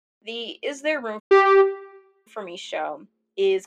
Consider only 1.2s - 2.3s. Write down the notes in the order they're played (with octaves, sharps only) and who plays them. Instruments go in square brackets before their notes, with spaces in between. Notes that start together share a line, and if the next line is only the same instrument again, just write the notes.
[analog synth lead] G4